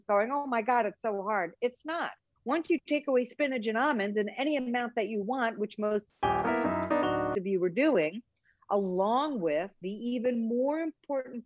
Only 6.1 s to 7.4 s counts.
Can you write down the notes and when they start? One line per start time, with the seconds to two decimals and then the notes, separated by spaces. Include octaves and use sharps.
6.23 D#1 A#1 G4 G#5 G7
6.44 A#3 B3 E4 A#4 E5
6.64 F#2 D#4 E4 E5
6.90 B3 D4 D#4
7.02 D1 D4 D#4 F#4 F7 G7